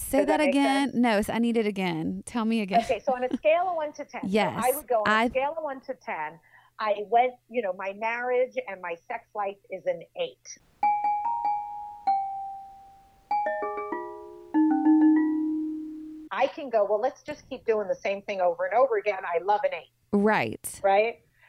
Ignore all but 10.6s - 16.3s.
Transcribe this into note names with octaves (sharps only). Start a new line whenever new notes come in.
G#5
G#5
A#5
G#5
G5
G#5
D#5
G#4
G#4
F4
D#4
C#4
D#4
D#4
F4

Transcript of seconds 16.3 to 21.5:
I can go, well, let's just keep doing the same thing over and over again. I love an eight, Right. right?